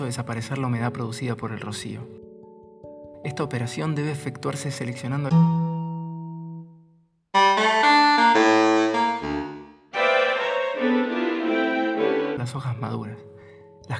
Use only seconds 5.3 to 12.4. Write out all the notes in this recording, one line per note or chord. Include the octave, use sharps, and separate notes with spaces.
E3 A#5
G3
A3
D4
A#3
A2
A#3
D2
B4 C5 D5 E5 F5 G5
C5 C#5 A#5
B3 C4 D4 G#4 A4 B4
B3 D4 E4 F4 G4 A#4
A3 C4 E4 G5
D3 A3 C#4 G4 B4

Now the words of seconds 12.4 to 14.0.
las hojas maduras, las